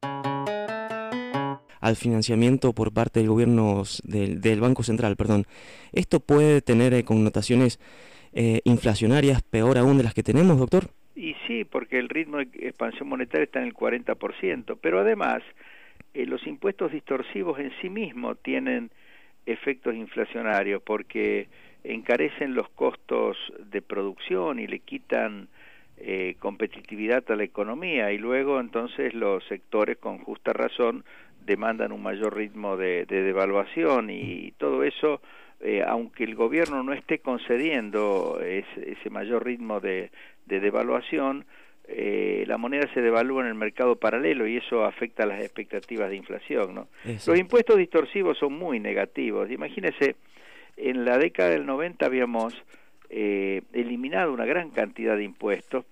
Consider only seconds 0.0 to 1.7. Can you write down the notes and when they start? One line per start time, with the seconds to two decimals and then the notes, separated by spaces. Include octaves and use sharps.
0.03 C#3
0.24 C#3
0.46 G#3
0.68 A3
0.90 A3
1.12 B3
1.34 C#3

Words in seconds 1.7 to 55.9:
al financiamiento por parte del gobierno del, del Banco Central, perdón. Esto puede tener eh, eh, inflacionarias peor aún de las que tenemos, doctor? Y sí, porque el ritmo de expansión monetaria está en el 40%, pero además eh, los impuestos distorsivos en sí mismos tienen efectos inflacionarios porque encarecen los costos de producción y le quitan eh, competitividad a la economía y luego entonces los sectores con justa razón demandan un mayor ritmo de devaluación y todo eso eh, aunque el gobierno no esté concediendo ese, mayor ritmo de, devaluación, eh, la moneda se devalúa en el mercado paralelo y eso afecta las expectativas de inflación. ¿no? Los impuestos distorsivos son muy negativos. Imagínese, en la década del 90 habíamos eh, eliminado una gran cantidad de impuestos.